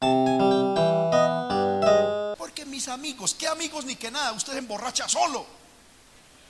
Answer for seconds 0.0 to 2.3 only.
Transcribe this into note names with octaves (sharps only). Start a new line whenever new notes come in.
C3 A5
G#5
G3
G5
E3 G5
B3 D#5
G2 D5
E5
G#3 D#5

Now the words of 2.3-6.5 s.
porque mis amigos, ¿qué amigos ni que nada? Usted se emborracha solo.